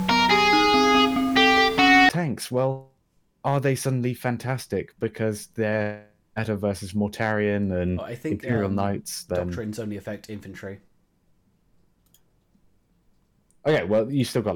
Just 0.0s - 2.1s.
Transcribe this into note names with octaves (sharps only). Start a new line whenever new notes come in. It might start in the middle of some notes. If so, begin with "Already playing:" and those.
Already playing: F#3
B3 A#4
G4 G#4
D#4
C4
C4
C4
G4 A4
A4
C#4 F#4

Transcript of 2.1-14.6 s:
tanks, well, are they suddenly fantastic because they're meta versus Mortarion and I think, Imperial um, Knights? Then Doctrines only affect infantry. okay, well, you still got